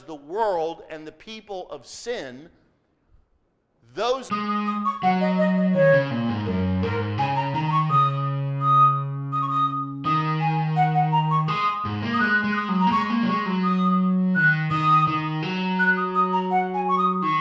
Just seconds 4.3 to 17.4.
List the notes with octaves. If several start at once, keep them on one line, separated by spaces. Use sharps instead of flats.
G#3 D#6
D#6
D#6
C#6
F#3 F#5
D#5
D#5
D#5
D#3 C#5
C#3
A#2
G#2
F#2 A#4
G#2 A#4
C#3 G#5
A#5
D#3 A#5
A#5
C#6
C#3 D#6
D#6
D#6
C#6
D#6
D#3 D#6
G#5
F#5
F#5
A#5
C#6
G#3 D#6
G#2
A#3
D#6
G#3 F#6
G#3
F#6
D#6
F#3
A#5
A#3
G#3 C#6
A#3
F#3
G#3 C#6
F#3
D#6
D#3 F#6
D#3 D#6
D#3
F#3
F#6
D#6
D#6
A#5
F#5
G#5
C#6
D#6
D#3 C#6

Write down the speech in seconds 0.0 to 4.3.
the world and the people of sin, those